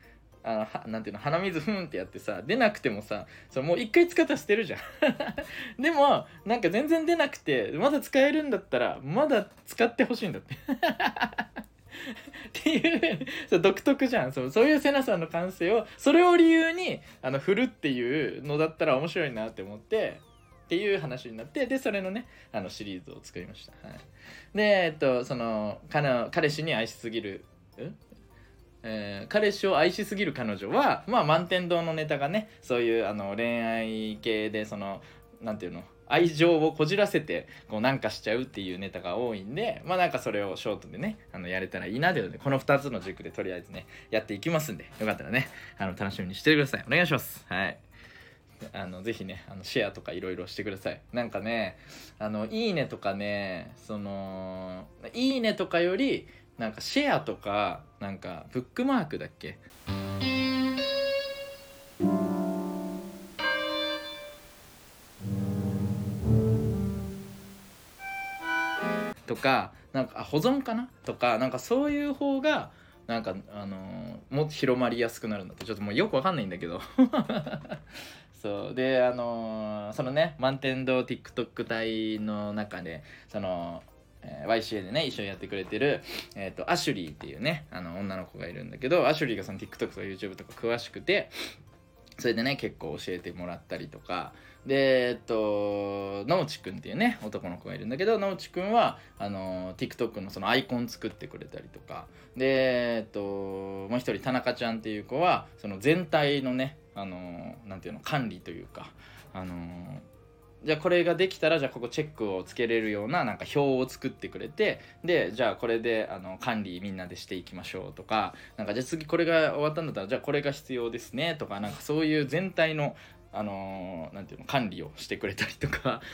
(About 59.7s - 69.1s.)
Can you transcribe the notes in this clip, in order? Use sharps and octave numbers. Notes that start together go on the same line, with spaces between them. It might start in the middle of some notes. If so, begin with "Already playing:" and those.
G2
C4
C#5
F#3 G3 D4 E4 F4
D#4 C5 D5
G2 A#2 D#3 G#3
A#1 D#2 A2 D3 A3
G3
G5
E4 G5 F#6
F3 A3 B3 G4 G#4 D#5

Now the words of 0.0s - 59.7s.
あのはなんていうの？鼻水ふんってやってさ出なくてもさそもう一回使ったら捨てるじゃん。でもなんか全然出なくてまだ使えるんだったらまだ使ってほしいんだって。っていう独特じゃん。そうそういうセナさんの感性をそれを理由にあの振るっていうのだったら面白いなって思ってっていう話になってでそれのねあのシリーズを作りました、はい、でえっとその彼氏に愛しすぎるえ？ー、彼氏を愛しすぎる彼女はまあ満天堂のネタがねそういうあの恋愛系でその何て言うの？愛情をこじらせてこうなんかしちゃうっていうネタが多いんでまあなんかそれをショートでねあのやれたらいいなというのでこの2つの軸でとりあえずねやっていきますんでよかったらねあの楽しみにしてください。お願いします。はい。あのぜひねあのシェアとかいろいろしてください。なんかねあのいいねとかねそのいいねとかよりなんかシェアとかなんかブックマークだっけ？